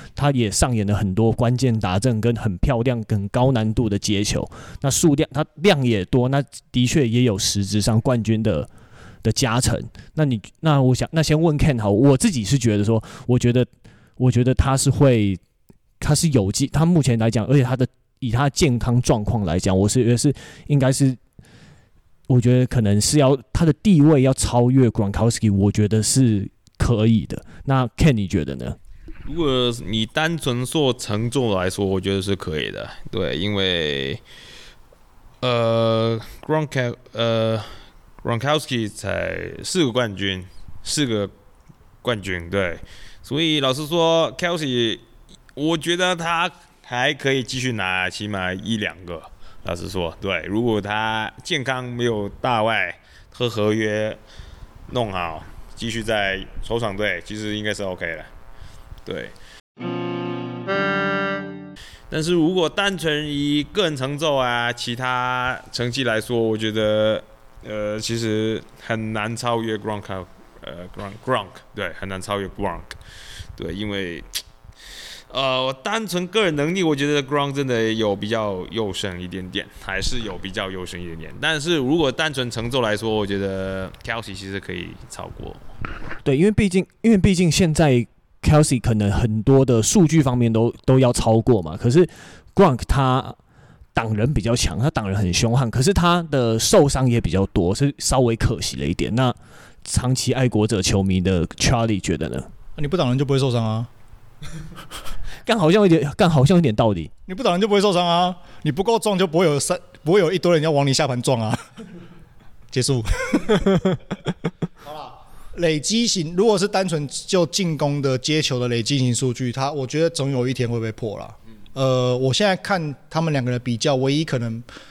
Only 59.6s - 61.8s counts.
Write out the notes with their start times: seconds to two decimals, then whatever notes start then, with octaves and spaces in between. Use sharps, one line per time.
59.77 B2 F3 C#4
60.68 F#2 D3 G3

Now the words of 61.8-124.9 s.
但是如果单纯以个人成就啊，其他成绩来说，我觉得，呃，其实很难超越 Gronk，呃，Gronk Gronk，对，很难超越 Gronk，对，因为。呃，单纯个人能力，我觉得 Ground 真的有比较优胜一点点，还是有比较优胜一点点。但是如果单纯成就来说，我觉得 Kelsey 其实可以超过。对，因为毕竟，因为毕竟现在 Kelsey 可能很多的数据方面都都要超过嘛。可是 Ground 他 挡人比较强，他挡人很凶悍，可是他的受伤也比较多，是稍微可惜了一点。那 长期爱国者球迷的 Charlie 觉得呢？你不挡人就不会受伤啊。干好像有点，干好像有点道理。你不打人就不会受伤啊！你不够壮就不会有三，不会有一堆人要往你下盘撞啊！结束。好了，累积型如果是单纯就进攻的接球的累积型数据，他我觉得总有一天会被破了。呃，我现在看他们两个人比较，唯一可能